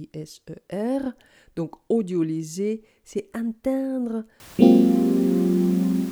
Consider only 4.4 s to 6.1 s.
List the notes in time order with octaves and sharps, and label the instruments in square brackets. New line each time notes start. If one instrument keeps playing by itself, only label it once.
[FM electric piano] F#3 G#3 A#3 C4 F4 G4